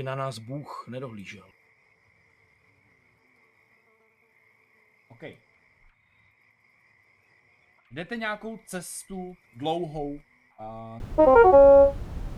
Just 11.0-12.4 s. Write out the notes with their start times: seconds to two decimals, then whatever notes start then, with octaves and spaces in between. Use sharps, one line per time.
11.18 D#4
11.27 C4
11.35 A#4
11.44 F#4
11.52 C#4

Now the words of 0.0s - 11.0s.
na nás Bůh nedohlížel. OK. Jdete nějakou cestu dlouhou, a